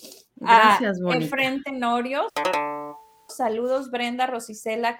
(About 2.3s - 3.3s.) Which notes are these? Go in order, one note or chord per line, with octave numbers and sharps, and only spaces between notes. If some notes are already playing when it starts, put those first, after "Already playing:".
D3
F#3
D3